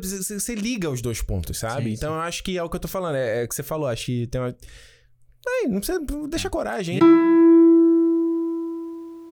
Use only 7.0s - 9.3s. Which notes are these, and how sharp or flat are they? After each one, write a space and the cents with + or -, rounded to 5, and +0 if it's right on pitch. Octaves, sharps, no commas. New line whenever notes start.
E4 +15